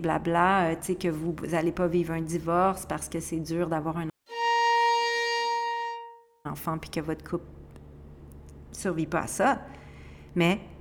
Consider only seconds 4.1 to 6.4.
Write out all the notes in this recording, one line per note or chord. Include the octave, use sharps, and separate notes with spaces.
A#4 A#5